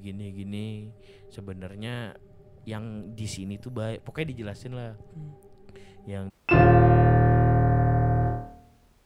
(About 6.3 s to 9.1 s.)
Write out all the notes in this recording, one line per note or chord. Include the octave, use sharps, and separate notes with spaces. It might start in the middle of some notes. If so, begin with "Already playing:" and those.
D#1 F4 E7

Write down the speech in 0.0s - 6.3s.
gini gini sebenarnya yang di sini tuh baik pokoknya dijelasin lah Hmm. yang